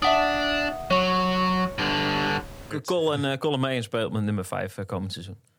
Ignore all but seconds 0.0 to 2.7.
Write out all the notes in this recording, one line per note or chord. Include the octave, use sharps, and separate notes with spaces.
D4 E5 F#5 D#6
F#3 C#5 C#6
G2 D3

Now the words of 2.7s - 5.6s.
Nee, Colin, uh, Colin May speelt met nummer 5 komend seizoen.